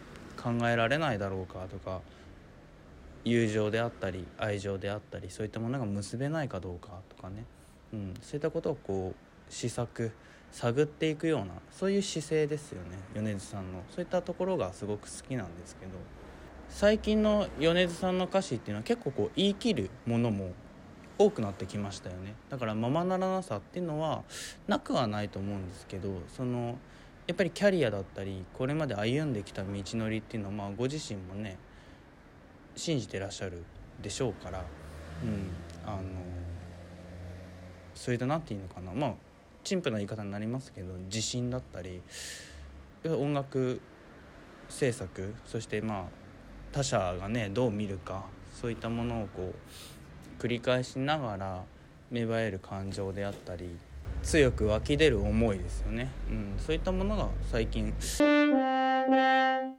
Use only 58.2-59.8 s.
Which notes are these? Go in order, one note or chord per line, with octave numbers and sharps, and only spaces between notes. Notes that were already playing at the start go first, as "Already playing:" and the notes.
Already playing: D4
C4
C4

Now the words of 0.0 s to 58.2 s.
考えられないだろうかとか友情であったり愛情であったりそういったものが結べないかどうかとかね、うん、そういったことをこう試作探っていくようなそういう姿勢ですよね米津さんの。そういったところがすごく好きなんですけど。最近の米津さんの歌詞っていうのは結構こう言い切るものも多くなってきましたよね。だからままならなさっていうのはなくはないと思うんですけどそのやっぱりキャリアだったりこれまで歩んできた道のりっていうのは、まあ、ご自身もね信じてらっしゃるでしょうから、うん、あのそれだなっていうのかな。まあ陳腐な言い方になりますけど自信だったり音楽制作そしてまあ他者がねどう見るかそういったものをこう繰り返しながら芽生える感情であったり強く湧き出る思いですよね、うん、そういったものが最近